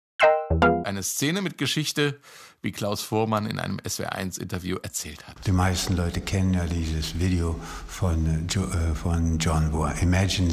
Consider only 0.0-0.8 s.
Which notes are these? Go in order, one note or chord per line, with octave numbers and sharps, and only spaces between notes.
A#4 D#5 G5 C6 E6 F#6
E2
F3 G#3 B3 F5